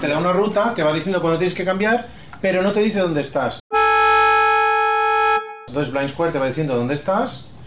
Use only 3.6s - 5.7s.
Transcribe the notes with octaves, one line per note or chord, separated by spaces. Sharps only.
A4 G#5